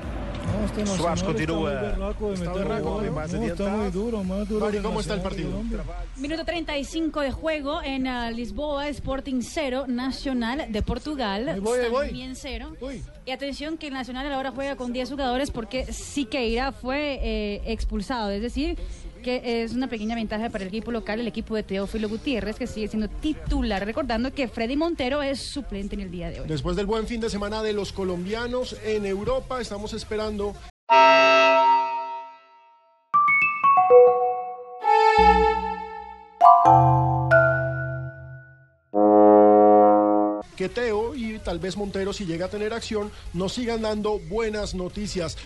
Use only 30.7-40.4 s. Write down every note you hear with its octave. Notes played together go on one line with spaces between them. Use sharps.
E5 A#5
D6
C#7
E7
C#6
F#5
B4
F#5
A4 G#5
B1
F5 F#5 G#5 B5 C6 D6
E2 C3 G5 A5
E5 F6 F#6
G#2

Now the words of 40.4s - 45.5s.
que Teo y tal vez Montero, si llega a tener acción, nos sigan dando buenas noticias.